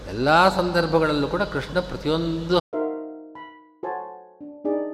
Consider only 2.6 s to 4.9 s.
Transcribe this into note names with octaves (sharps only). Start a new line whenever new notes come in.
D#4 F#4 A#4 C5 E5 F5
B5
F#4 A4 C5 C#5 G#5 A5
D4
D4 D#4 G#4 D5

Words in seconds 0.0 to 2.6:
ಎಲ್ಲ ಸಂದರ್ಭಗಳಲ್ಲೂ ಕೂಡ ಕೃಷ್ಣ ಪ್ರತಿಯೊಂದು